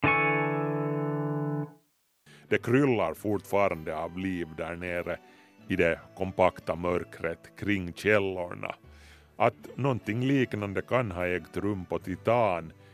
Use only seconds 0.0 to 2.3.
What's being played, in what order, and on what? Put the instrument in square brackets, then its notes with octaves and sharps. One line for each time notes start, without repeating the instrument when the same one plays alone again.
[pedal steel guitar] D3 E3 A4 G#5 C#6